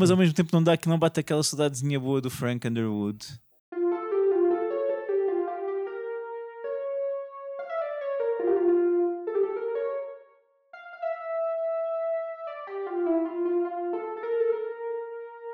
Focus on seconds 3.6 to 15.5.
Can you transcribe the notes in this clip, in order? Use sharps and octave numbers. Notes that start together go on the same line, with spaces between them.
F4
A4
G4
F4
A4
C#5
A4
G4
F4
G4
G4
A#4
C#5
F5
E5
D5
C#5
A#4
F4
G4
F4
F4
A4
G4
A4
A#4
C#5
F5
F5
E5
D5
G4
F4
E4
F4
F4
F4
A4
A4
A#4
A4
A#4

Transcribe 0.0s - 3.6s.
mas ao mesmo tempo não dá que não bate aquela saudadezinha boa do Frank Underwood.